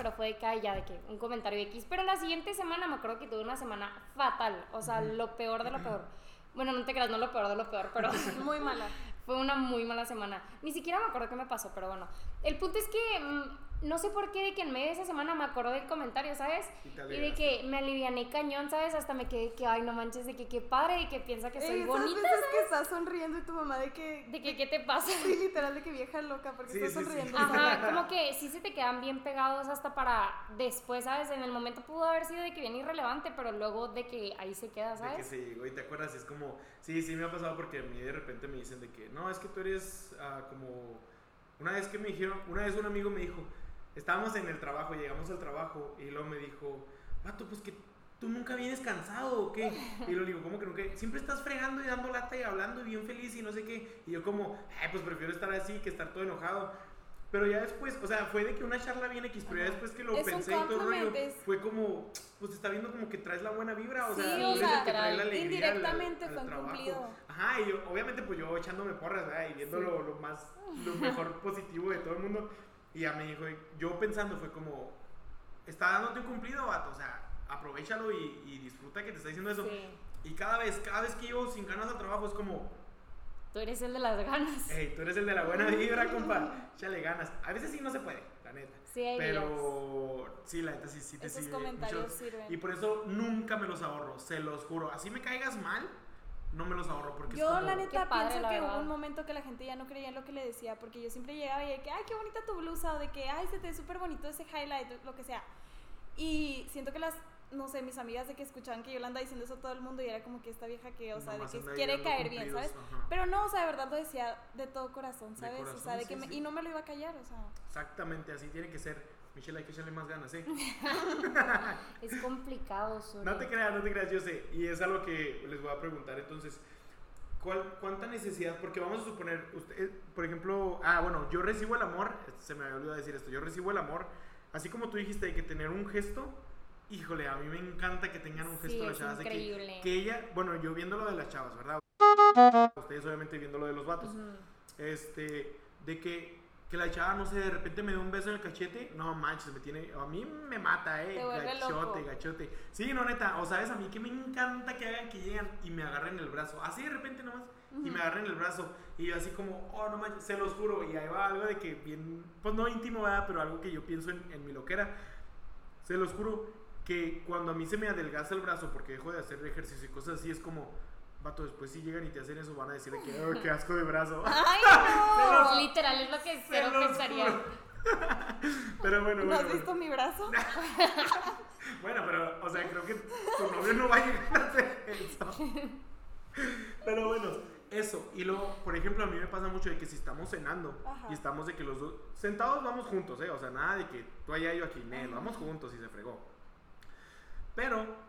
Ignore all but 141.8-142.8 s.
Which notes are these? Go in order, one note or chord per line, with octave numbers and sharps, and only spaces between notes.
G#4
G#4
B3
A#3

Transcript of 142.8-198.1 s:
Ustedes obviamente viendo lo de los vatos. Este, de que que la chava, no sé, de repente me dio un beso en el cachete, no manches, me tiene, a mí me mata, eh, gachote, gachote. Sí, no, neta, o sabes, a mí que me encanta que hagan que lleguen y me agarren el brazo, así de repente nomás, y me agarren el brazo, y yo así como, oh, no manches, se los juro, y ahí va algo de que bien, pues no íntimo, ¿verdad? pero algo que yo pienso en, en mi loquera, se los juro, que cuando a mí se me adelgaza el brazo porque dejo de hacer ejercicio y cosas así, es como Vato, después si llegan y te hacen eso, van a decir que, oh, qué asco de brazo. ¡Ay, no! Literal, es lo que cero pensaría. pero bueno, ¿No has visto mi brazo? bueno, pero, o sea, creo que tu novio no va a llegar a hacer eso. pero bueno, eso. Y luego, por ejemplo, a mí me pasa mucho de que si estamos cenando y estamos de que los dos sentados vamos juntos, ¿eh? O sea, nada de que tú allá y yo aquí, Nel, vamos juntos y se fregó. Pero